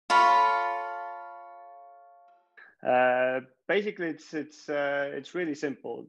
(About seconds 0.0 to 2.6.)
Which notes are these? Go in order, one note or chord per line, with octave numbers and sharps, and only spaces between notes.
F4 A4 C#5 B5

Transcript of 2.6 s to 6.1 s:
Uh, basically, it's it's uh, it's really simple.